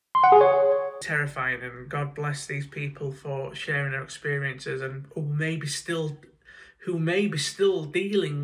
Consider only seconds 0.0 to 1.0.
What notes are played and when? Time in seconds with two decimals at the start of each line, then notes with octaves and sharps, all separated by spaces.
0.15 C6
0.24 F#5
0.32 G#4
0.41 C#5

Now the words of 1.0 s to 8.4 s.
terrifying and God bless these people for sharing their experiences and who maybe still who may be still dealing